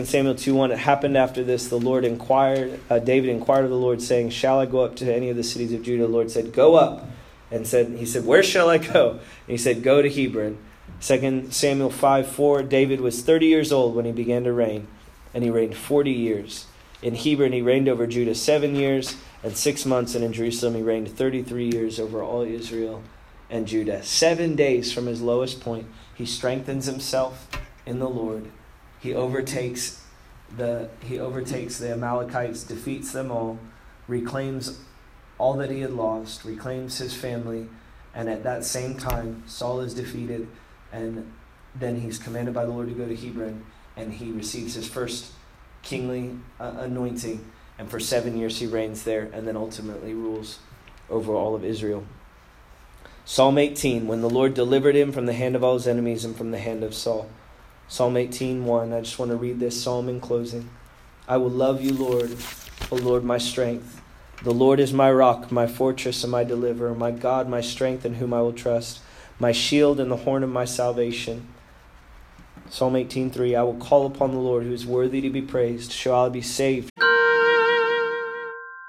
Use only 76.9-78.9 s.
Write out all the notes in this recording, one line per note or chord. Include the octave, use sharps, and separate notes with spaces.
A#4 C6 F6 G6